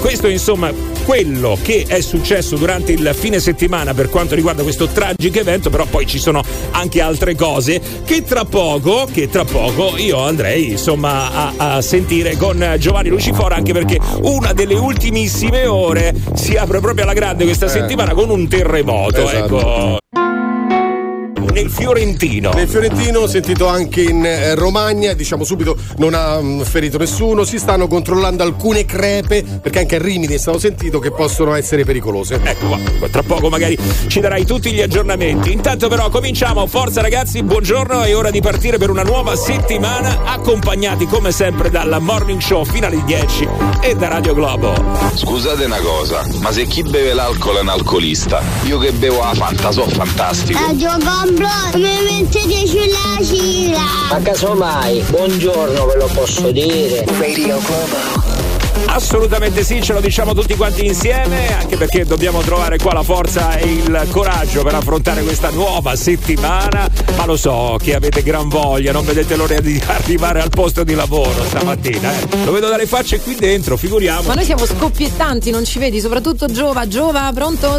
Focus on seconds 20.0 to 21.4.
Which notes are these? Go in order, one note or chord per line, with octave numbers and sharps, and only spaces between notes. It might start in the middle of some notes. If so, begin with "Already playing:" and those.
A3 B3 F4
F#4